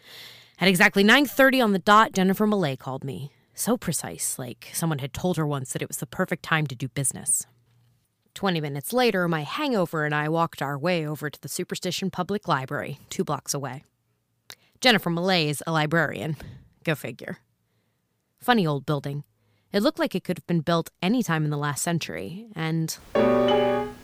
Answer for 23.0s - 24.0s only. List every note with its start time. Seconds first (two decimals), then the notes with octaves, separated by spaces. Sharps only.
23.15 B2 G3 A3 C#5
23.48 G#4 F#7